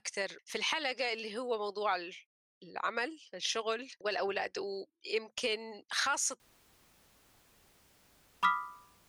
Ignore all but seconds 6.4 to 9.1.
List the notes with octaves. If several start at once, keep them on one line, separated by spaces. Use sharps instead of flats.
B5 D6 D#6 F6 B6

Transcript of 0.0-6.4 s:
أكثر في الحلقة اللي هو موضوع العمل الشغل والأولاد ويمكن خاصة